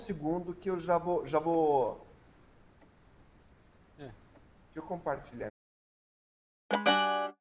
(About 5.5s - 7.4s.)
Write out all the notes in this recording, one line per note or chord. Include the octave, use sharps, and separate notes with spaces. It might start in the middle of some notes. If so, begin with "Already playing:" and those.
G#3 B4 B5
G3 D4 F#4 D5 F#5 G#5